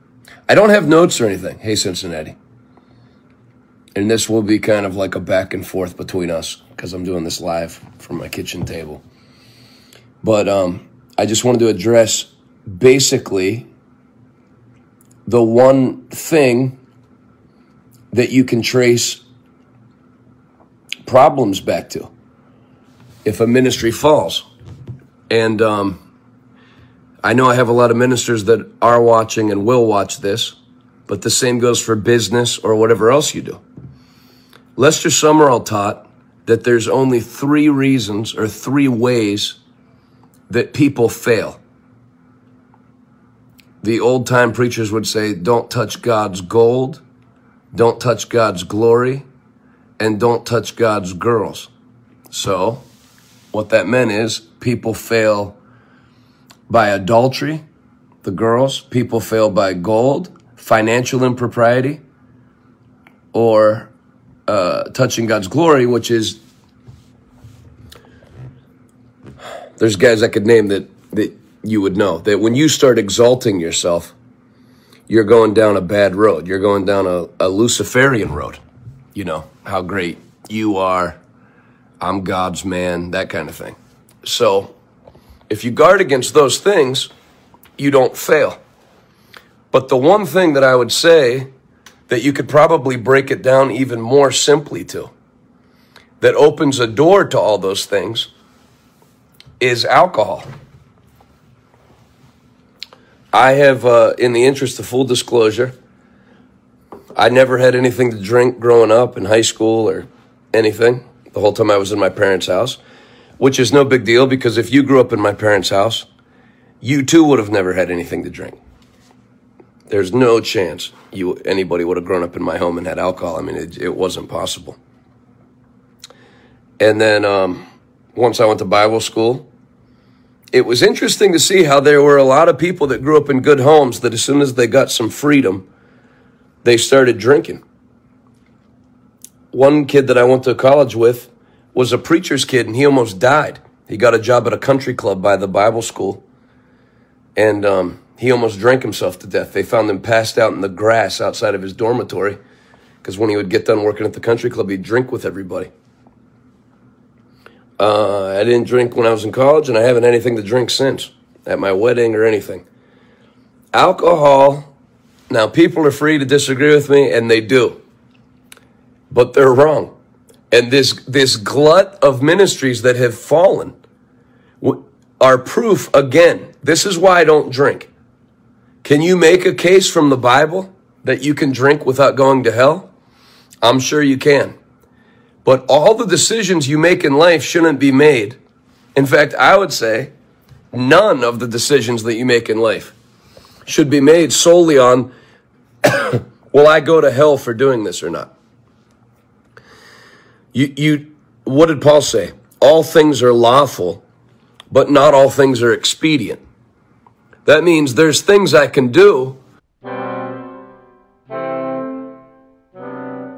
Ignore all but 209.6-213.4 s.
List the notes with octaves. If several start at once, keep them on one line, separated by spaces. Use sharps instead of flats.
B2 G3 C4
C3 E3 A3 C4
C3 F#3 B3 D4